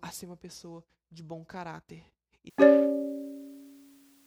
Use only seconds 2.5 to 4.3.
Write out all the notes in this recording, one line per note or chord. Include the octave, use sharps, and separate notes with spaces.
C#4 G4 C#5 D5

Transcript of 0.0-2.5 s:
a ser uma pessoa de bom caráter e